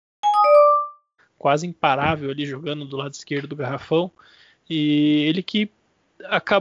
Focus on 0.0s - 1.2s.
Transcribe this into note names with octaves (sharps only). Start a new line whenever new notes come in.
G#5
D#6
D5
D6